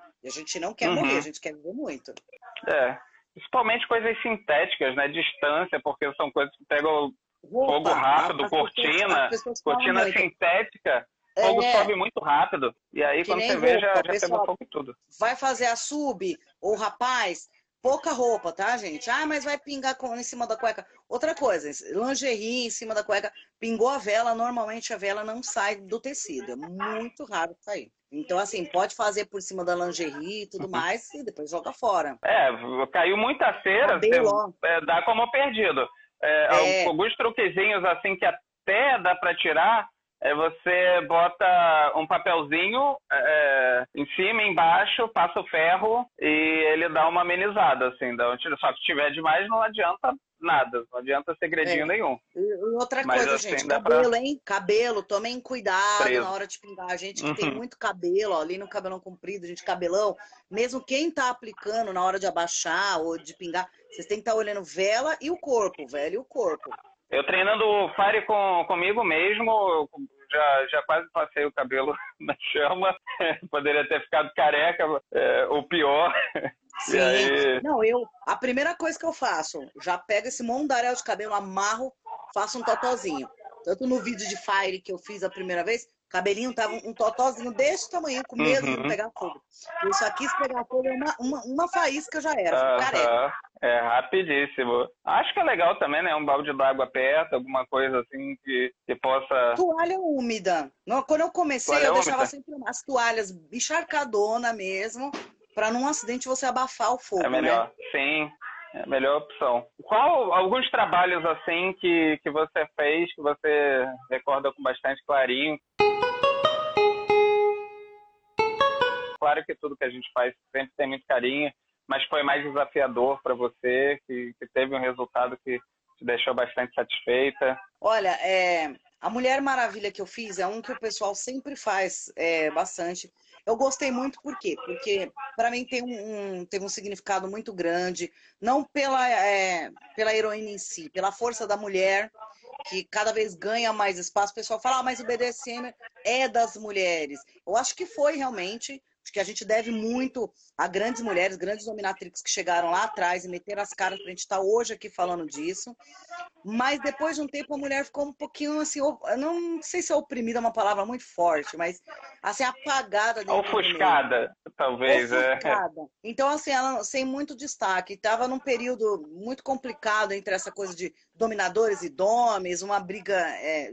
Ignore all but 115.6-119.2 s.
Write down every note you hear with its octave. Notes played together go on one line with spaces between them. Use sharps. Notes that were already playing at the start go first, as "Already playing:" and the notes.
G#4
B4
C#5
D#5
G#4
G#4
A4
C#5
B4